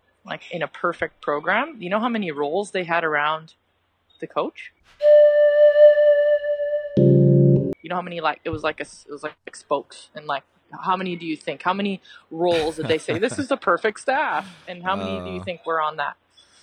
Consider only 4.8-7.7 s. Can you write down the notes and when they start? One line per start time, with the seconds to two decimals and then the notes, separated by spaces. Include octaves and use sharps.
5.01 D5
6.97 C#3 F3 G3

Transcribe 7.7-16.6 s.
You know how many like it was like a it was like spokes and like how many do you think? How many roles did they say this is the perfect staff? And how many uh, do you uh, think were on that?